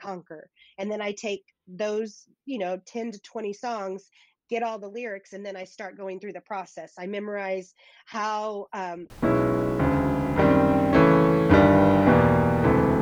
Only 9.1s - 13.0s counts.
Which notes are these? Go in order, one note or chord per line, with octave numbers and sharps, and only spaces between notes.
B1 B2 G#3 C#4 E4
E1 D2 C#3
F#2 D#3 G3 C4
C#3 E3 A3 C#4
G1 G2 D#3 G3
E2 B2 G3 A#3
E1 D2 C3 E3 A3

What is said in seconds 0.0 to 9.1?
conquer. And then I take those, you know, 10 to 20 songs, get all the lyrics, and then I start going through the process. I memorize how, um,